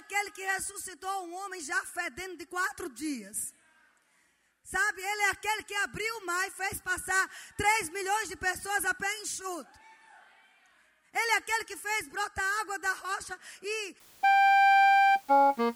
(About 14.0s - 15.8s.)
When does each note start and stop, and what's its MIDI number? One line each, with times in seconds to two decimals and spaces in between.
14.24 15.15 79
15.29 15.50 61
15.58 15.69 58